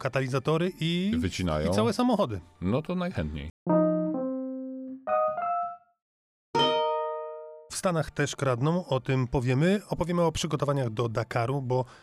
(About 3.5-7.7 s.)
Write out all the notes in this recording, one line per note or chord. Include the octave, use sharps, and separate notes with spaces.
F3 D#4
C4
D#5 F#5 D#6
F5 E6
A#4 D#5